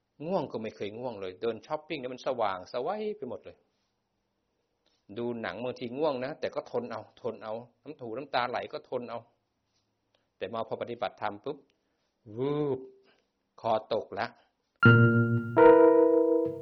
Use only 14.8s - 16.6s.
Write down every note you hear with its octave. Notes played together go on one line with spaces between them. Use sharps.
A#2 F6
E4 A#4 B4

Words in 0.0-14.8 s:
ง่วงก็ไม่เคยง่วงเลย เดินช้อปปิ้งเนี่ยมันสว่างสวัยไปหมดเลยดูหนังบางทีง่วงนะแต่ก็ทนเอา ทนเอา น้ำถูน้ำตาไหลก็ทนเอาแต่มาพอปฏิบัติธรรมปุ๊บวืบคอตกละ